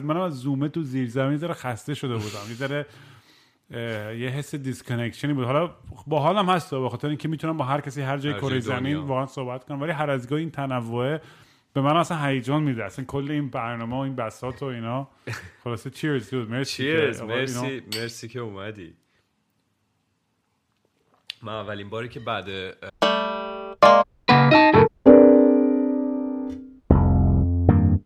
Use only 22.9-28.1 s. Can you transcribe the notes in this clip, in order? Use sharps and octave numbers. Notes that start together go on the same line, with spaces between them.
G3 A3
G#3 A#3 D5 F5 C6
C#3 A#3 B4 F#5
D#4 D#5 E5 A5
F#2 A2 C#3 A4 A#4
C4 D4 G#4 A#4 B4 D5
F1 C2 F2
G2 D#3 A#3